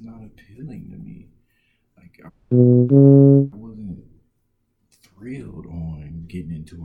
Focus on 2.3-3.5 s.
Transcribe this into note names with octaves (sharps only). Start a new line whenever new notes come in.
B2
C#3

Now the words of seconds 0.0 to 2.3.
not appealing to me. Like I